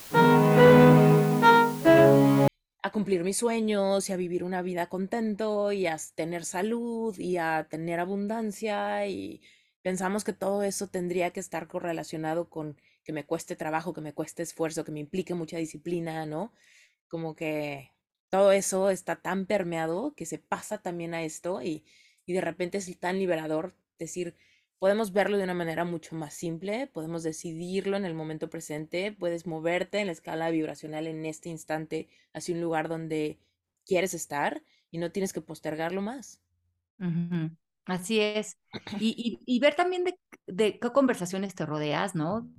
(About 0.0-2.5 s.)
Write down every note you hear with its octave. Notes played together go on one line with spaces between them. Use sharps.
D#3 G#3 B3 A#4
B4
A#4
C#3 G#3 C#4 E4